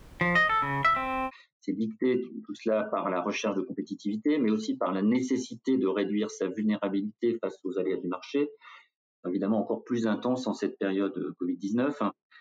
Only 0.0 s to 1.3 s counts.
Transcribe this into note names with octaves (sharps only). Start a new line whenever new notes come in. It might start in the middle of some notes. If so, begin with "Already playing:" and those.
F3
D#5
A4
C#3
E5
C4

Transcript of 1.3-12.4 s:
C'est dicté tout cela par la recherche de compétitivité, mais aussi par la nécessité de réduire sa vulnérabilité face aux aléas du marché, évidemment encore plus intense en cette période Covid-19, hein,